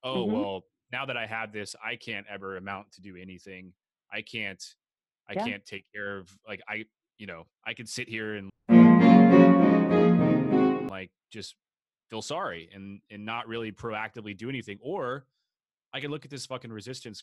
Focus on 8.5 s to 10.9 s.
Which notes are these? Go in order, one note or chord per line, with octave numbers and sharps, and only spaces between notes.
A#2 F3 G#3
C#3 F#3 A#3 F4
C#3 F3 A#3 C#4 F#4
F3 G#3 D#4 F#4
F3 A#3 D#4 G#4
C3 D#3 A#3 D#4
G#3 C4 F#4